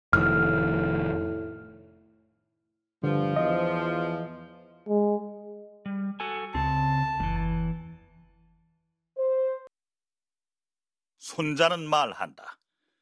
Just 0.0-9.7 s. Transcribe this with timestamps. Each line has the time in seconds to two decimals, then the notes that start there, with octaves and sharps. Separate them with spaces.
0.13 F1 A2 D#3 F6
3.04 G2 D3 F3
3.36 E2 D#5
4.89 G#3
5.86 G3
6.20 F#4 A4 G#5
6.55 C#2 C#3 C4 A5
7.20 F#1 E2 E3
9.17 C5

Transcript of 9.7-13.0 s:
손자는 말한다.